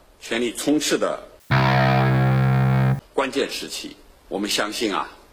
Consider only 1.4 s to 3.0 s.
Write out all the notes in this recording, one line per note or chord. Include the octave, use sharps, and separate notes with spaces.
C2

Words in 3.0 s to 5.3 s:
关键时期。我们相信啊，